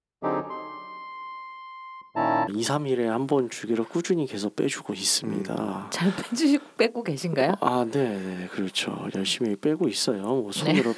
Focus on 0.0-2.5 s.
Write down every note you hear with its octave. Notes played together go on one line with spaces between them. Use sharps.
D3 F#3 C4 D#4 G4 G#4
C6
A#2 D#3 C#4 E4 A5 A#5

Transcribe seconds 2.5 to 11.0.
2, 3일에 한번 주기로 꾸준히 계속 빼주고 있습니다. 잘 빼주시고 빼고 계신가요? 아, 네, 네, 그렇죠. 열심히 빼고 있어요. 뭐 손으로